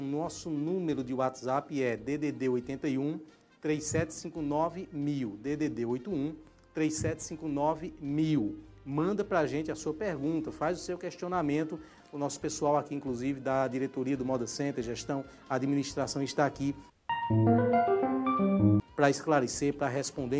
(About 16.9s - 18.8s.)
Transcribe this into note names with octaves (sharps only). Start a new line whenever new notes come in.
A#5
A2
A#3
B4
F5
G4
C4
D6
G3
G#2